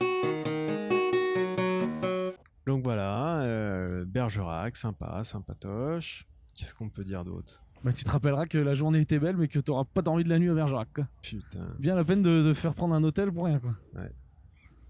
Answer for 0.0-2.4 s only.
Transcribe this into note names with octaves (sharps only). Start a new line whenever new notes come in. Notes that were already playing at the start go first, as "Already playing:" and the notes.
F#4
D#3
D#3
G#3
F#4
F#4
F#3
F#3
D#2
F#3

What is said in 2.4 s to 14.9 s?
Donc voilà, euh, Bergerac, sympa, sympatoche. Qu'est-ce qu'on peut dire d'autre? Bah, tu te rappelleras que la journée était belle, mais que t'auras pas dormi de la nuit à Bergerac, quoi. Putain. Bien la peine de, de faire prendre un hôtel pour rien, quoi.